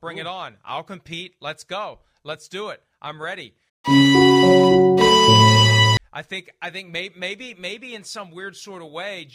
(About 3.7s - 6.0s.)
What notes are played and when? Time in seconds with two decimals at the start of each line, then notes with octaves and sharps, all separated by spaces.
3.87 C#3 B5
4.15 F#4
4.43 F#3
4.71 F#4
4.99 A3 B5
5.28 A2
5.56 A3